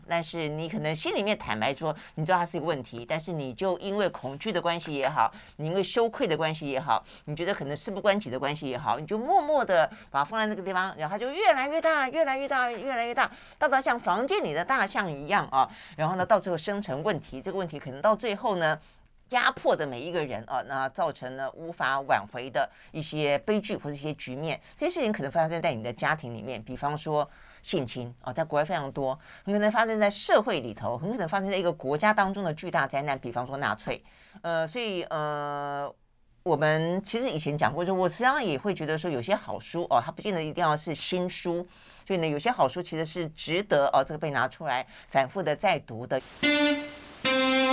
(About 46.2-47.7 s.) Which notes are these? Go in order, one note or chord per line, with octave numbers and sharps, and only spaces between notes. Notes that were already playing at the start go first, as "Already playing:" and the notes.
D4
C4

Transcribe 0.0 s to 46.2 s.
但是你可能心里面坦白说，你知道它是一个问题，但是你就因为恐惧的关系也好，你因为羞愧的关系也好，你觉得可能事不关己的关系也好，你就默默的把它放在那个地方，然后它就越来越大，越来越大，越来越大，大到像房间里的大象一样啊。然后呢，到最后生成问题，这个问题可能到最后呢。压迫着每一个人啊，那造成了无法挽回的一些悲剧或者一些局面。这些事情可能发生在你的家庭里面，比方说性侵啊，在国外非常多，很可能发生在社会里头，很可能发生在一个国家当中的巨大灾难，比方说纳粹。呃，所以呃，我们其实以前讲过，说我实际上也会觉得说，有些好书哦，它不见得一定要是新书。所以呢，有些好书其实是值得哦，这个被拿出来反复的再读的。